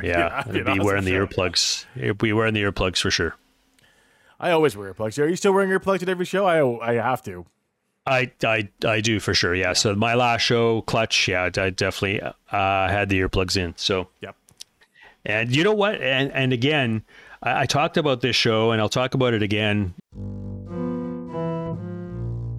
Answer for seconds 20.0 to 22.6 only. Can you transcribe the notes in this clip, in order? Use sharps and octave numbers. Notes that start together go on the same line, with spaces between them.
G1
F3 B3
E3 E4
G#2 F3
A#1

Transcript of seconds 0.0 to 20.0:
Yeah, Yeah, it'd be wearing the earplugs. It'd be wearing the earplugs for sure. I always wear earplugs. Are you still wearing earplugs at every show? I I have to. I, I, I do for sure. Yeah. So my last show, Clutch, yeah, I definitely uh, had the earplugs in. So Yep. And you know what? And and again, I, I talked about this show, and I'll talk about it again.